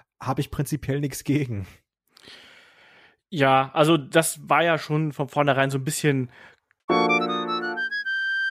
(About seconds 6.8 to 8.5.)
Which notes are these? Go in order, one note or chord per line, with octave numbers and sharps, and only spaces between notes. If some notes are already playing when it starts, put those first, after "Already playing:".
F3 A#3 D4 F#4 A4 C#6
D6
E6
D#6
E6
F#6
G6
G#6
G6